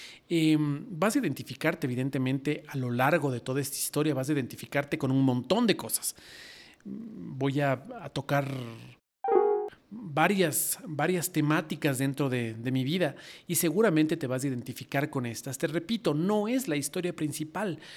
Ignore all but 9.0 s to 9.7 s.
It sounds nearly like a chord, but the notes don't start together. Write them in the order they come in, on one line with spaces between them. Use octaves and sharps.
G5 A#4 G#4 F#4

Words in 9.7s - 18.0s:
varias, varias temáticas dentro de, mi vida y seguramente te vas a identificar con estas. Te repito, no es la historia principal,